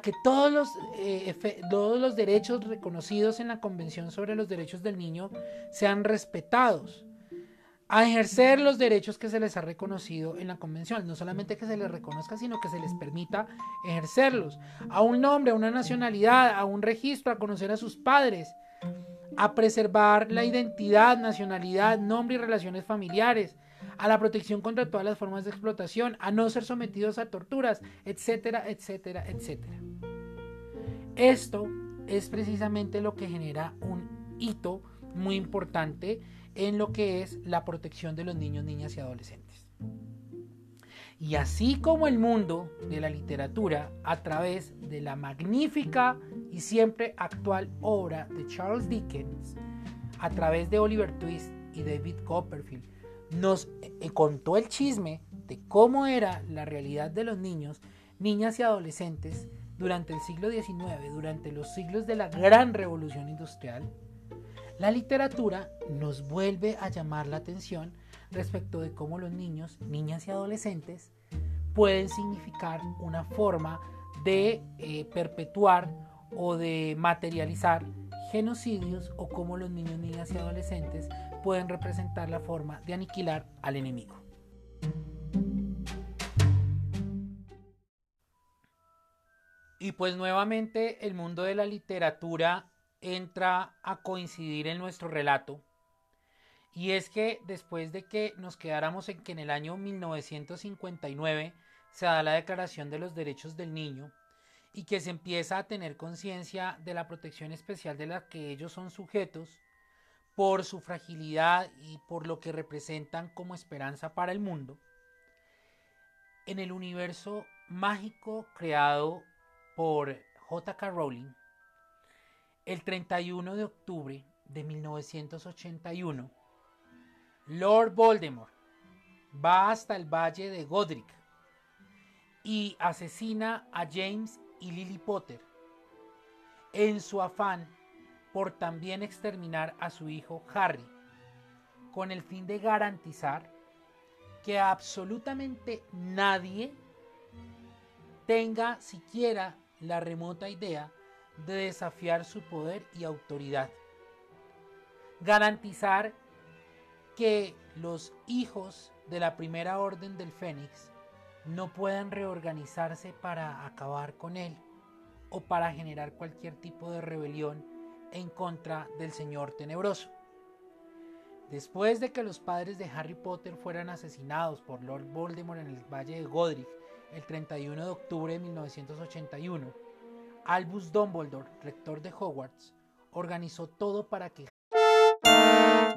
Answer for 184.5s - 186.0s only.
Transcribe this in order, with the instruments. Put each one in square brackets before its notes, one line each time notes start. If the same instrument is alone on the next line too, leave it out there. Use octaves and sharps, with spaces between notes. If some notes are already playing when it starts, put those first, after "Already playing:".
[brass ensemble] A4 [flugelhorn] F5
[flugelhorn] A3 [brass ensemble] A#3 D#4 [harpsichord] F5